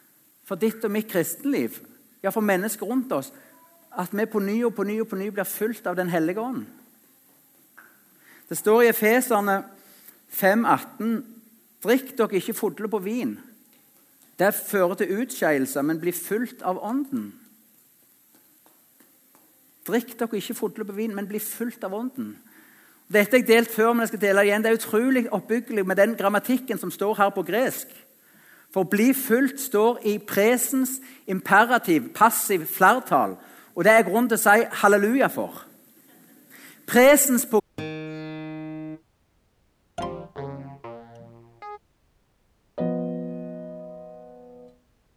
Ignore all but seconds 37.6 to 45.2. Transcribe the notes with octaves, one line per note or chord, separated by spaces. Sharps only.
D#3
G#1 F3 G3 F5 C6
F2 C#3
A#2
G#4
F3 B3 D#5